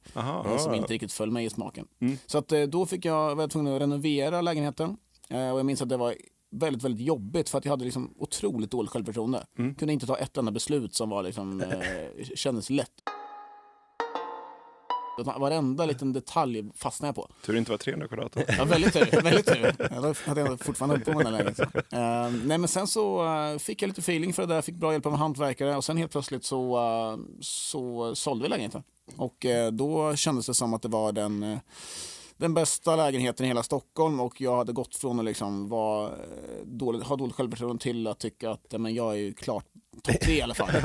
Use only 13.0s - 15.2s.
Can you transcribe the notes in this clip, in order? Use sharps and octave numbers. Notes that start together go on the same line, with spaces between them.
G#4
A#4
F3
B5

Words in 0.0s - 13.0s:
Aha. eh, Som inte riktigt föll mig i smaken. Så att eh, då fick jag, var jag tvungen att renovera lägenheten. Eh, Och jag minns att det var väldigt, väldigt jobbigt för att jag hade liksom otroligt dåligt självförtroende. Kunde inte ta ett enda beslut som var liksom, eh, kändes lätt.